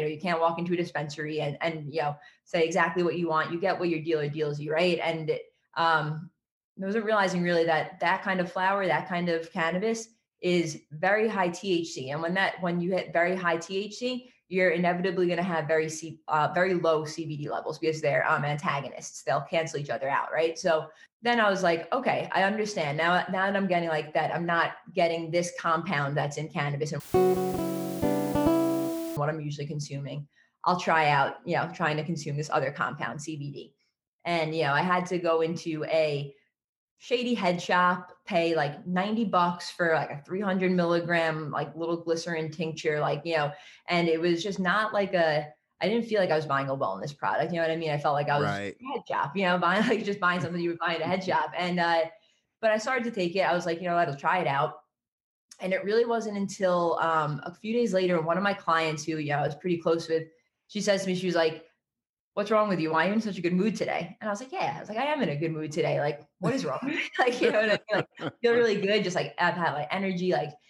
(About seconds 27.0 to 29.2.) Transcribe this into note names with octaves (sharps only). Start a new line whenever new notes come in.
C#3 F#3 B3 F#4
F#4
F#4
E4
C#3 G3 B3 D4
D4
E4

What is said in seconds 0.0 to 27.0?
you know you can't walk into a dispensary and and you know say exactly what you want. You get what your dealer deals you right? And um i wasn't realizing really that that kind of flower that kind of cannabis is very high thc and when that when you hit very high thc you're inevitably going to have very C, uh, very low CBD levels because they're um, antagonists. They'll cancel each other out, right? So then I was like, okay, I understand now. Now that I'm getting like that, I'm not getting this compound that's in cannabis and